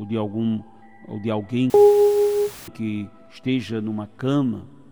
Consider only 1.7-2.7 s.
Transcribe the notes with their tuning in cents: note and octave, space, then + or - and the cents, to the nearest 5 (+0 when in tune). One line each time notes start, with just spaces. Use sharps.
G#4 -15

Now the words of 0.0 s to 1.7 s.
de algum ou de alguém